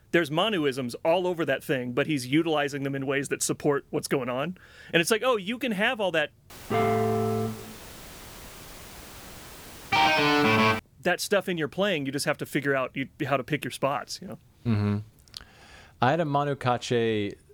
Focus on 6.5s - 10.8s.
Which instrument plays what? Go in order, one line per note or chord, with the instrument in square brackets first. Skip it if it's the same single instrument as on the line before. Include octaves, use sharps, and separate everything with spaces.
[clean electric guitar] A2 G4 A4 F5
[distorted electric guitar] G4 A#4
D#4
D3
A2
A2